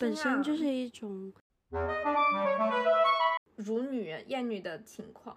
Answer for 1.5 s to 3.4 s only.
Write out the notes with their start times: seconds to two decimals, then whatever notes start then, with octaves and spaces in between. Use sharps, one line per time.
1.73 E2
1.87 D#5
2.03 D4
2.15 D6
2.33 G3
2.45 C#5
2.57 A3
2.70 B4
2.85 E5
3.04 C#6
3.20 B5